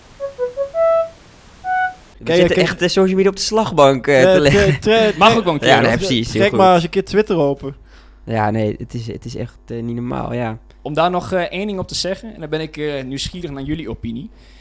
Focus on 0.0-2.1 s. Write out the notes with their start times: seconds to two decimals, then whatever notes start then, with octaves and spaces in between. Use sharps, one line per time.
0.20 C#5
0.38 B4
0.56 C#5
0.74 E5
1.64 F#5